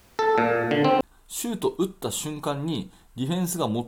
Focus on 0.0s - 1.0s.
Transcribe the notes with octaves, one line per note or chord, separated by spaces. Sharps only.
A4
A#2
D3
C4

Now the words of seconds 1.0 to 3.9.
シュート打った瞬間に、ディフェンスが最